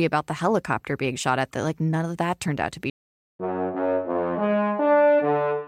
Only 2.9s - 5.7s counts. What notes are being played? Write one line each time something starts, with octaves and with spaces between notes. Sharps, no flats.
F#2
F#2
F2
G#3
D4
D3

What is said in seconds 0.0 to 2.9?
about the helicopter being shot at that like none of that turned out to be